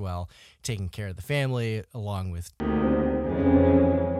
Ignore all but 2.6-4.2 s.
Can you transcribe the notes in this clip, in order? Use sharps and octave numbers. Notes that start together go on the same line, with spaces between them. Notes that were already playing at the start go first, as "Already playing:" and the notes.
Already playing: D2 C3 D#3 A#3
C4
F2 C#3 E3 G#3
C#4
C4
C#4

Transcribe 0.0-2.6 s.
while taking care of the family, along with